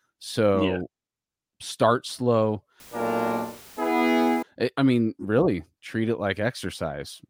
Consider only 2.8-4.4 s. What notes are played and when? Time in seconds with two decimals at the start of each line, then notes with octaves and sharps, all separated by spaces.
2.94 B1 A#2 A#3 D4 A#4 G#5
3.79 B3 E4 G#4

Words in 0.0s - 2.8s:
So start slow.